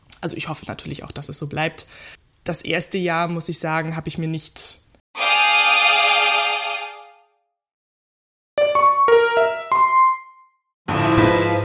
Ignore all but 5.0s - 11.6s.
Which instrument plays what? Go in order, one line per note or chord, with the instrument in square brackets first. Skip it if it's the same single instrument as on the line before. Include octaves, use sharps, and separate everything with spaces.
[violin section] G#4 D5 F5 G5 A5 D#6
[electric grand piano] D5
C#6
A#4
E5
C6
[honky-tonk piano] A1 D2 G2 [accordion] F3 [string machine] E4 E5 E6
[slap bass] G#2 [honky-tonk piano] D#4 B4